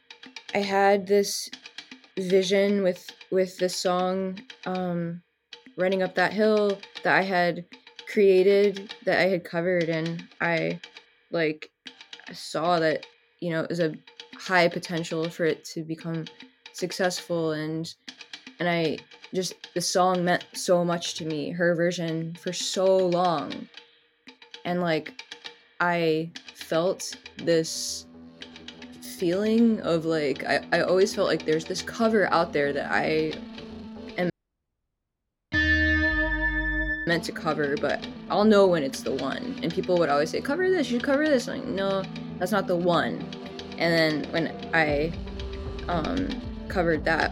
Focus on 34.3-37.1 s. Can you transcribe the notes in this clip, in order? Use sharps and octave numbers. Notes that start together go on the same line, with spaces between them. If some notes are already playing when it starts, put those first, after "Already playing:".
D#2 D#4 A6
G1